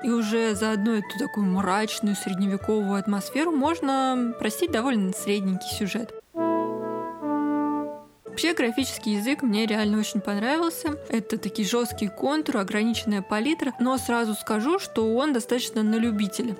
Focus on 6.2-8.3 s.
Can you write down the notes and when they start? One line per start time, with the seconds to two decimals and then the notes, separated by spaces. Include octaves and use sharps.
6.36 B2 A3 E4
6.78 E4
7.20 B2 A3 D4